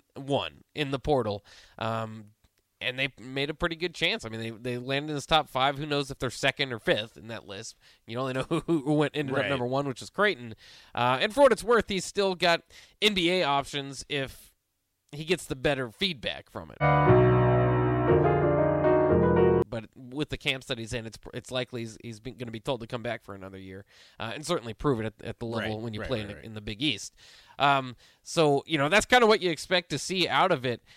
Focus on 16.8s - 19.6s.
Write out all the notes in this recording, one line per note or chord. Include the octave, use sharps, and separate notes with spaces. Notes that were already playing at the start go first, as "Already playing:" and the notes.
Already playing: D2 D3 B4 D5 D#5 F5 F#5
B1 B2 F#3
F2 D3 F3 F#4 A#4
F4 G#4
D4 F4
D#4
D#4 F#4
F1 F2 F3 G#3 A#4
B4
F#4 A#4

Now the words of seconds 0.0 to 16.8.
one in the portal. Um, and they made a pretty good chance. I mean, they, they landed in this top five. Who knows if they're second or fifth in that list? You only know who, who went ended up number one, which is Creighton. Uh, and for what it's worth, he's still got NBA options if he gets the better feedback from it.